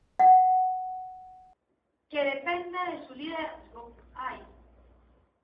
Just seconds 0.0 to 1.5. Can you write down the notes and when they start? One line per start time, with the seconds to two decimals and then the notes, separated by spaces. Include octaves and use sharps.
0.19 F#5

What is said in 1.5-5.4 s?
Que depende de su liderazgo. Ay,